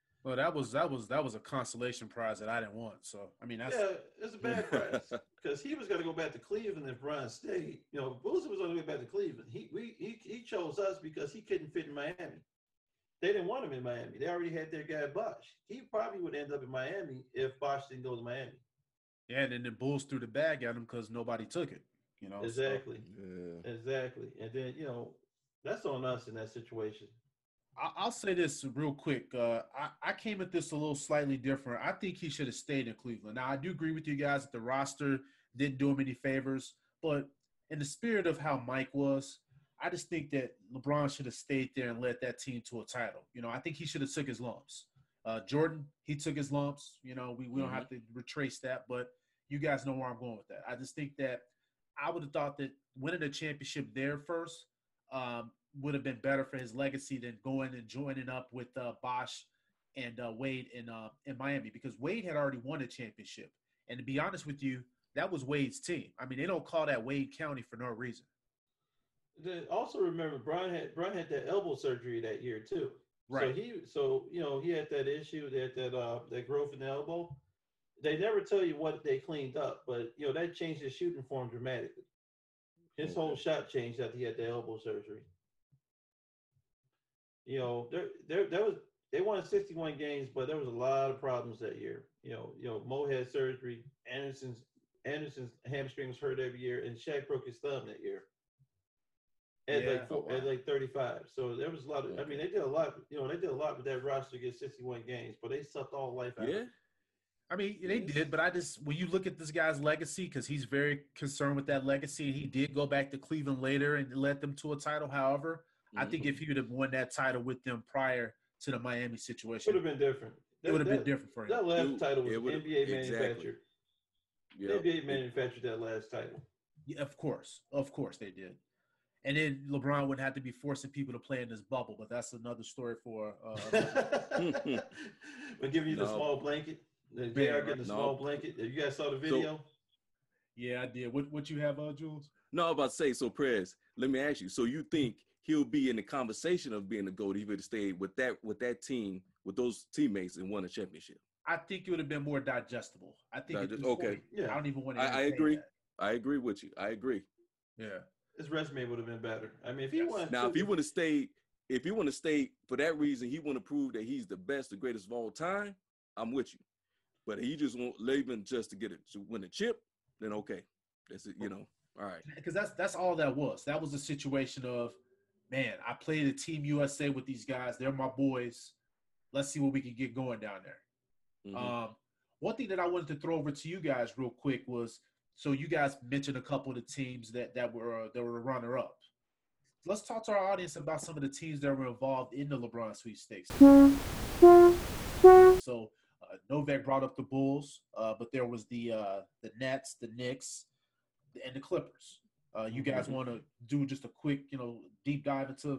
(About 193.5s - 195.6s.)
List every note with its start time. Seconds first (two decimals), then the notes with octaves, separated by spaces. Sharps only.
193.61 C#4
194.42 F4
195.24 F#4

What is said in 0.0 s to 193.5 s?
Well, that was that was that was a consolation prize that I didn't want. So I mean, that's yeah, it's a bad price because he was going to go back to Cleveland if Brian stayed. You know, Boozer was on the way back to Cleveland. He we he, he chose us because he couldn't fit in Miami. They didn't want him in Miami. They already had their guy Bosh. He probably would end up in Miami if Bosh didn't go to Miami. yeah. And then the Bulls threw the bag at him because nobody took it. You know. so- Exactly, Yeah. exactly. And then you know, that's on us in that situation. I- I'll say this real quick. Uh, I, I came at this a little slightly different. I think he should have stayed in Cleveland. Now, I do agree with you guys that the roster didn't do him any favors, but in the spirit of how Mike was, I just think that LeBron should have stayed there and led that team to a title. You know, I think he should have took his lumps. Uh, Jordan, he took his lumps. You know, we, we don't have to retrace that, but you guys know where I'm going with that. I just think that I would have thought that winning a championship there first um, would have been better for his legacy than going and joining up with uh, Bosh and uh, Wade in uh, in Miami because Wade had already won a championship. And to be honest with you, that was Wade's team. I mean, they don't call that Wade County for no reason. Then also remember, Brian had Brian had that elbow surgery that year too. Right. So he so you know he had that issue that that uh that growth in the elbow. They never tell you what they cleaned up, but you know that changed his shooting form dramatically. His whole shot changed after he had the elbow surgery. You know, there there there was they won 61 games, but there was a lot of problems that year. You know, you know, Mo had surgery, Anderson's Anderson's hamstring was hurt every year, and Shaq broke his thumb that year. At Yeah. like four, Oh, at like 35. So there was a lot of I mean they did a lot, you know, they did a lot with that roster to get 61 games, but they sucked all life out. of Yeah. It. I mean, they did, but I just when you look at this guy's legacy, because he's very concerned with that legacy, and he did go back to Cleveland later and led them to a title. However, I think Mhm. if he would have won that title with them prior to the Miami situation, Would have been different. it would have been different for him. That last Dude, title was NBA exactly. manufactured. yeah. NBA manufactured that last title. Yeah, of course, of course they did. And then LeBron would have to be forcing people to play in this bubble, but that's another story for. Uh, but giving you the small blanket. The Man, JR getting the no. small blanket. You guys saw the video? yeah, I did. What what you have, uh, Jules? No, I was about to say, so Prez, let me ask you. So you think he'll be in the conversation of being a GOAT if he would have stayed with that with that team, with those teammates and won a championship? I think it would have been more digestible. I think. at Digest- okay. point, Yeah. I don't even want to. I- I agree. I agree with you. I agree. Yeah. His resume would have been better. I mean, if he Yes. won, Now, if he would have stayed, if he would have stayed for that reason, he want to prove that he's the best, the greatest of all time. I'm with you. But he just want leaving just to get it to win a chip, then okay, that's it. You know, all right. because that's that's all that was. That was a situation of, man, I played a Team USA with these guys. They're my boys. Let's see what we can get going down there. Mhm. Um, one thing that I wanted to throw over to you guys real quick was so you guys mentioned a couple of the teams that that were uh, that were a runner up. Let's talk to our audience about some of the teams that were involved in the LeBron sweepstakes.